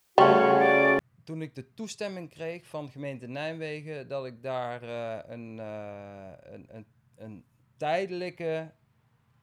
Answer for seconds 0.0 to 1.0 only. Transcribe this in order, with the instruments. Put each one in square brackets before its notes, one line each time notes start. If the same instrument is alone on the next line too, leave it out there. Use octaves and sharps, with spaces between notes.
[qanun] C#3 A3 [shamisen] G3 [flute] C#4 [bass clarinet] F#4
[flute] D5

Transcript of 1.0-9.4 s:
toen ik de toestemming kreeg van gemeente Nijmegen dat ik daar eh, een, eh, een, een, een tijdelijke